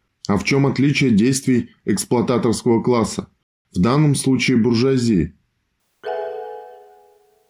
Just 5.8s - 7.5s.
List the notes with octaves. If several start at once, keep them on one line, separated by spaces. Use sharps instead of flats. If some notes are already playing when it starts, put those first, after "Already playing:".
G#4 A4 B4 E5 F#5 G#5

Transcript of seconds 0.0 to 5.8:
А в чем отличие действий эксплуататорского класса? В данном случае буржуазии.